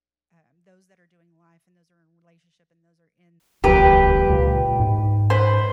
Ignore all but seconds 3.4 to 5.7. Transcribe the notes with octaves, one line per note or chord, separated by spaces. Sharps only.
D#1 C#2 F#3 G4 B4
C#2 A#2
G#2
B4 C5